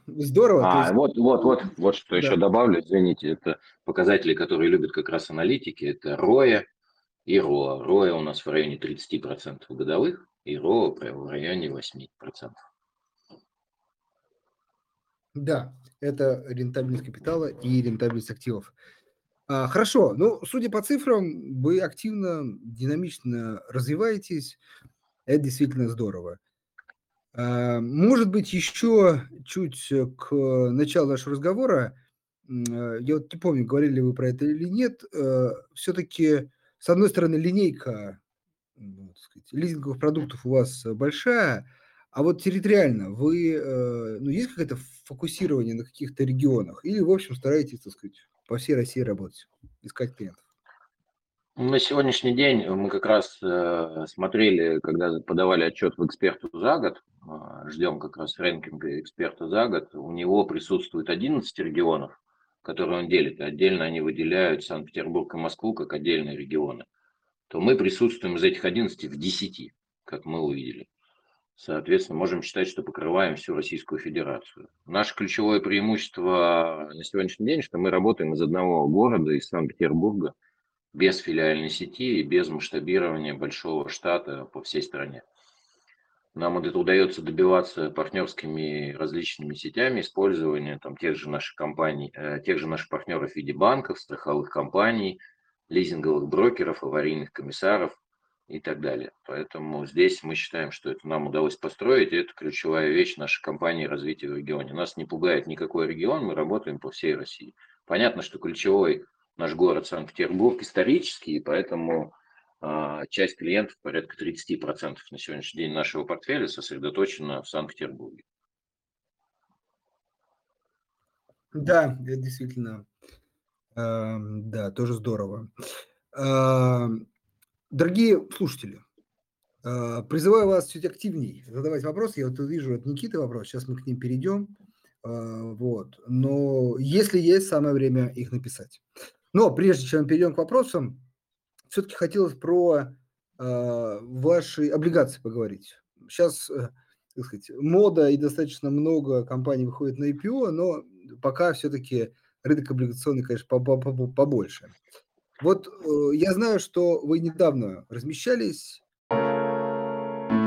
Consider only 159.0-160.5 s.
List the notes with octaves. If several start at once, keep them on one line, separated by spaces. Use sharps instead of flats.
C#3 A3 C#4 F4 A#4
A2 A3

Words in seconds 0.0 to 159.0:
здорово. А, есть... вот, вот, вот, вот что да. еще добавлю, извините, это показатели, которые любят как раз аналитики, это ROE и ROA. ROE у нас в районе 30% годовых, и ROA в районе 8%. Да, это рентабельность капитала и рентабельность активов. А, хорошо, ну, судя по цифрам, вы активно, динамично развиваетесь. Это действительно здорово. А, может быть, еще чуть к началу нашего разговора, а, я вот не помню, говорили вы про это или нет, все-таки, с одной стороны, линейка ну, сказать, лизинговых продуктов у вас большая, а вот территориально вы, э, ну, есть какое-то фокусирование на каких-то регионах? Или, в общем, стараетесь, так сказать, по всей России работать, искать клиентов? На сегодняшний день мы как раз э, смотрели, когда подавали отчет в эксперту за год, э, ждем как раз рэнкинга эксперта за год, у него присутствует 11 регионов, которые он делит, отдельно они выделяют Санкт-Петербург и Москву как отдельные регионы, то мы присутствуем из этих 11 в 10, как мы увидели. Соответственно, можем считать, что покрываем всю Российскую Федерацию. Наше ключевое преимущество на сегодняшний день, что мы работаем из одного города, из Санкт-Петербурга, без филиальной сети и без масштабирования большого штата по всей стране. Нам это удается добиваться партнерскими различными сетями использования там, тех же наших компаний, э, тех же наших партнеров в виде банков, страховых компаний, лизинговых брокеров, аварийных комиссаров и так далее. Поэтому здесь мы считаем, что это нам удалось построить, и это ключевая вещь нашей компании развития в регионе. Нас не пугает никакой регион, мы работаем по всей России. Понятно, что ключевой наш город Санкт-Петербург исторический, поэтому а, часть клиентов, порядка 30% на сегодняшний день нашего портфеля сосредоточена в Санкт-Петербурге. Да, это действительно, э, да, тоже здорово. Э, Дорогие слушатели, э, призываю вас чуть активнее задавать вопросы. Я вот вижу от Никиты вопрос, сейчас мы к ним перейдем. Э, вот. Но если есть, самое время их написать. Но прежде чем перейдем к вопросам, все-таки хотелось про э, ваши облигации поговорить. Сейчас, так сказать, мода и достаточно много компаний выходит на IPO, но пока все-таки рынок облигационный, конечно, побольше. Вот э, я знаю, что вы недавно размещались